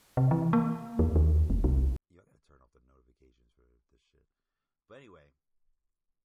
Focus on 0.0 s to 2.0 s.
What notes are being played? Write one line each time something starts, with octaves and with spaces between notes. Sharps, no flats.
C3
E3
A#3
E2
D#2
F#1
C2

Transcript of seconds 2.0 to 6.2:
You gotta turn off the notifications for this shit. But anyway,